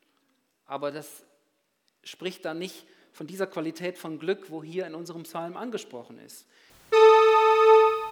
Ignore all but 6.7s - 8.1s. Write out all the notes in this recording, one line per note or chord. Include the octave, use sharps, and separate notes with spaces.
A4 D#6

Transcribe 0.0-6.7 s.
Aber das spricht dann nicht von dieser Qualität von Glück, wo hier in unserem Psalm angesprochen ist.